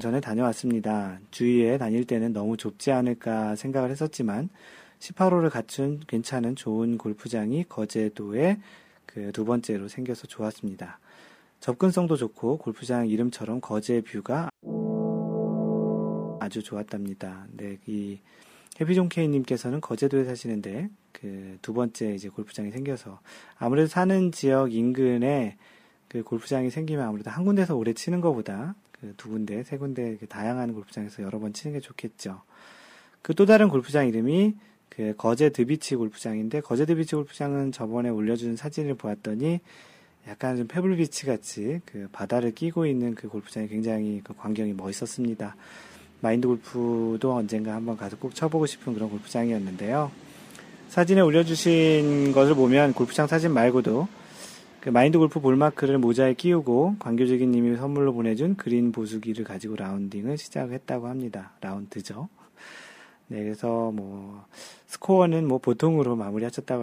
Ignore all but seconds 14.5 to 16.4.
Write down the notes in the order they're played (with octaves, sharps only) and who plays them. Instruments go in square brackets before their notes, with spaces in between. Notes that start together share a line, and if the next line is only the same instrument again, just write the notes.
[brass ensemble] G1 E3 A3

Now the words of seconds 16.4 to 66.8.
아주 좋았답니다. 네, 이 해피존 케이님께서는 거제도에 사시는데 그두 번째 이제 골프장이 생겨서 아무래도 사는 지역 인근에 그 골프장이 생기면 아무래도 한 군데서 오래 치는 것보다 그두 군데, 세 군데 다양한 골프장에서 여러 번 치는 게 좋겠죠. 그또 다른 골프장 이름이 그 거제 드비치 골프장인데 거제 드비치 골프장은 저번에 올려준 사진을 보았더니 약간 좀 페블비치 같이 그 바다를 끼고 있는 그 골프장이 굉장히 그 광경이 멋있었습니다. 마인드 골프도 언젠가 한번 가서 꼭 쳐보고 싶은 그런 골프장이었는데요. 사진에 올려주신 것을 보면 골프장 사진 말고도 그 마인드 골프 볼마크를 모자에 끼우고 광교지기 님이 선물로 보내준 그린 보수기를 가지고 라운딩을 시작했다고 합니다. 라운드죠. 네, 그래서 뭐, 스코어는 뭐 보통으로 마무리 하셨다고